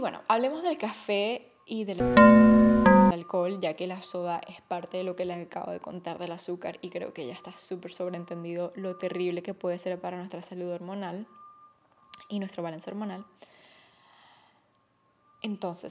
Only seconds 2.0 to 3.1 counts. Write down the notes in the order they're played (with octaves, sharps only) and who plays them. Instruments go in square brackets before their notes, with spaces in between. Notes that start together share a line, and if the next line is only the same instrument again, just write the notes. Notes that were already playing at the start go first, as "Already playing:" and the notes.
Already playing: [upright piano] B2 B3
[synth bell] A3
G3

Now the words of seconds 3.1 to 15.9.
alcohol, ya que la soda es parte de lo que les acabo de contar del azúcar y creo que ya está súper sobreentendido lo terrible que puede ser para nuestra salud hormonal y nuestro balance hormonal. Entonces,